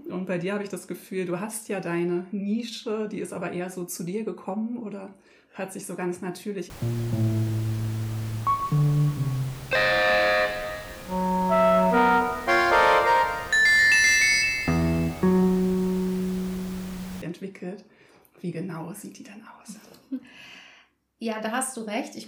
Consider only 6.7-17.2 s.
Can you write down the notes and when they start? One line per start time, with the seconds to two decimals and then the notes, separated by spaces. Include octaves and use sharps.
6.82 A#2
7.13 A2
8.47 C#6
8.72 D3
9.17 C3
9.73 C5 D#5
11.05 F#3
11.50 E5
11.92 B3 A#4
12.47 F4 C#5 F5 G5 C6
12.71 A4 A#4 C5 D5 D#5 F5
13.06 A#4 C5 A#5
13.53 A6
13.65 C7
13.79 A#6
13.92 E7
14.04 C7
14.22 C#7
14.68 E2
15.23 F#3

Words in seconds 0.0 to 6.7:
Und bei dir habe ich das Gefühl, du hast ja deine Nische, die ist aber eher so zu dir gekommen oder hat sich so ganz natürlich